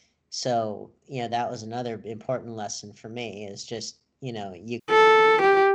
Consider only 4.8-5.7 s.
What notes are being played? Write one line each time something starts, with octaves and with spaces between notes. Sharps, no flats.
A4
G4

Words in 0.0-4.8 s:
so you know that was another important lesson for me is just you know you